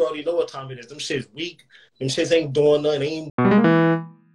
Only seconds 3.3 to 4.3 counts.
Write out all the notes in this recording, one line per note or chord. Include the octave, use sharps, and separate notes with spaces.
B2
G3
G#3
A#3
E3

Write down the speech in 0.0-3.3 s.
already know what time it is. Them shit's weak. Them shits ain't doing nothing. They ain't